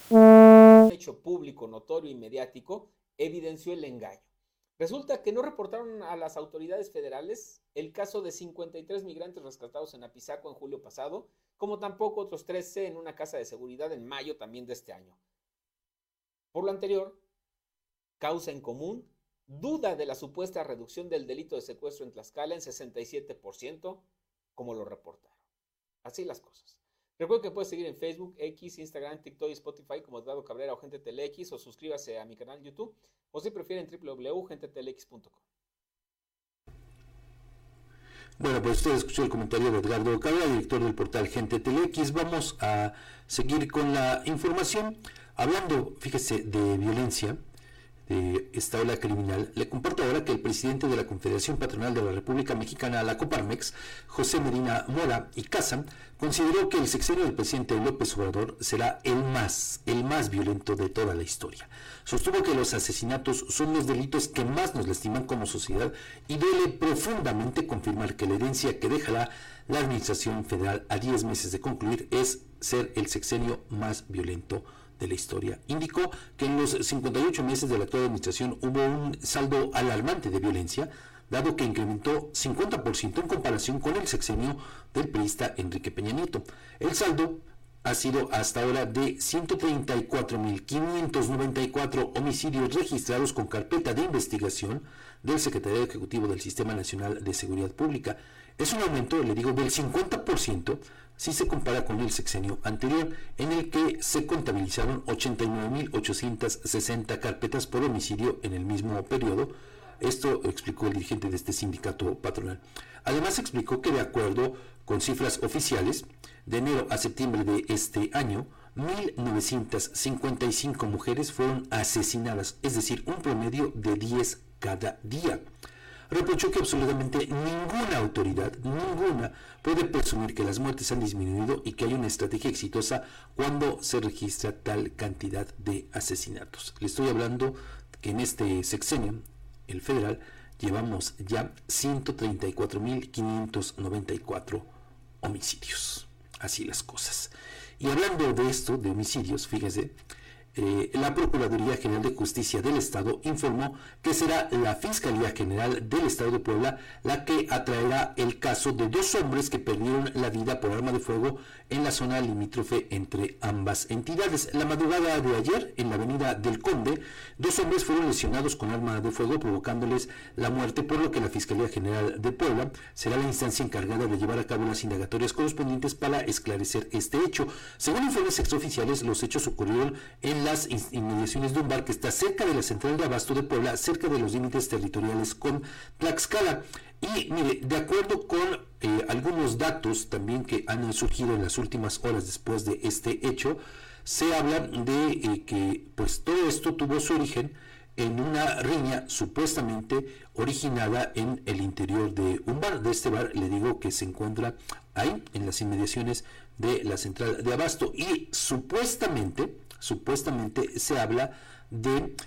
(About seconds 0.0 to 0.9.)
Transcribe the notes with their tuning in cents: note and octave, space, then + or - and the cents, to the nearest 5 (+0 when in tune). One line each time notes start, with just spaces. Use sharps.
A3 +10